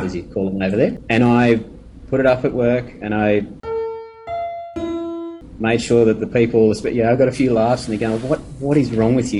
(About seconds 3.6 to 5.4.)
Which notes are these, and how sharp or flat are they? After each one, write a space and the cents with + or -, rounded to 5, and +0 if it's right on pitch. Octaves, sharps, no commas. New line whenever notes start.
A4 +40
F5 -40
E4 +30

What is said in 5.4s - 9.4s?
made sure that the people, you know, I got a few laughs and they're going, what, what is wrong with you?